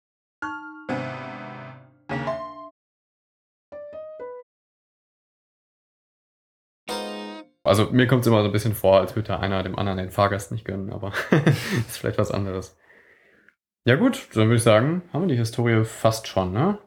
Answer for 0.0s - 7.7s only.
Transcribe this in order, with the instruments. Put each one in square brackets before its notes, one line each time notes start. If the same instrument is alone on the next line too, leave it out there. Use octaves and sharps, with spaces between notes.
[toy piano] D#4 C#6 [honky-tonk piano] F6
[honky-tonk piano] G#1 C3 B3 [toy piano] D4 C5
[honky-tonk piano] D#2 C#3 A#3 [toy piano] D4 F5
[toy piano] E5 [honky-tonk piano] C6
[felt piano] D5
D#5
B4
[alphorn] G#3 [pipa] A#3 B3 [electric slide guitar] D#4 [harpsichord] F4 C5 C6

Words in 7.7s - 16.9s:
Also mir kommt es immer so ein bisschen vor, als würde einer dem anderen den Fahrgast nicht gönnen, aber ist vielleicht was anderes. Ja gut, dann würde ich sagen, haben wir die Historie fast schon, ne?